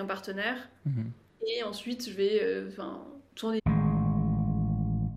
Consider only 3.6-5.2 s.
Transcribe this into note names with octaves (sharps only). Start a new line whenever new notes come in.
A1 D#3 G#3